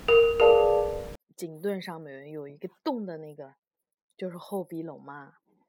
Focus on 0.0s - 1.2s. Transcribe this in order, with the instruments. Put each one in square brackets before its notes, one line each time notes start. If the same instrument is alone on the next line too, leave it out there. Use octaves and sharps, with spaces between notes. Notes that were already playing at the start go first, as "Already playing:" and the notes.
[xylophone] A#4
[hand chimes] G#4 B4 D5 F5 A5 [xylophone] A#4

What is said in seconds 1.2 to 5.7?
颈盾上面有一个洞的那个，就是后鼻龙嘛。